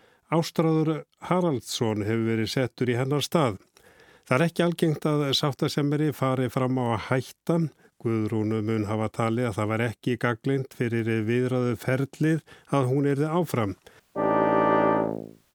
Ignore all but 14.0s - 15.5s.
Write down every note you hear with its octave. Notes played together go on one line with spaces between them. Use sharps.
A1 D4 D#4 G4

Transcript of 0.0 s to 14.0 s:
Ástráður Haraldsson hefur verið settur í hennar stað. Það er ekki algengt að sáttasemmeri fari fram á að hætta. Guðrúnu mun hafa talið að það var ekki gaglind fyrir viðræðu ferlið að hún erði áfram.